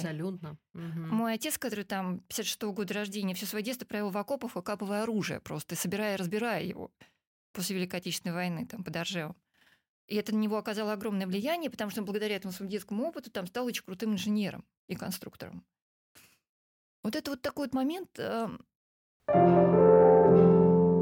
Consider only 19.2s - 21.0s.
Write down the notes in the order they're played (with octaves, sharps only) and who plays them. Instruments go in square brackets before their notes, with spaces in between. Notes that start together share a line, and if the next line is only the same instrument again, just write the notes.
[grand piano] D5
F2 C3 F3 F5
D5
A4
C5
G4
F2 C3 G3 A4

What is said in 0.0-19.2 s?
Абсолютно. Угу. Мой отец, который там 56 -го года рождения, все свое детство провел в окопах, выкапывая оружие просто, собирая и разбирая его после Великой Отечественной войны там под Оржевом. И это на него оказало огромное влияние, потому что благодаря этому своему детскому опыту там стал очень крутым инженером и конструктором. Вот это вот такой вот момент, э,